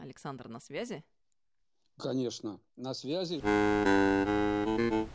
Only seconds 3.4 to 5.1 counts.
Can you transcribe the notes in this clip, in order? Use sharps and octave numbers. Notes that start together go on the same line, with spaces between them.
G#2
G2
G#2
A2
A#2
A2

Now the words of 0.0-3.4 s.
Александр, на связи? Конечно, на связи.